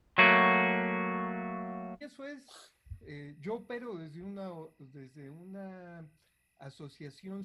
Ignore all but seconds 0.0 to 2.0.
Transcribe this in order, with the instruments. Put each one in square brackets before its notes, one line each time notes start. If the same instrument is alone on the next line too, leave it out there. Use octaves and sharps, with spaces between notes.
[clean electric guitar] F#3 A3 A#3 F#4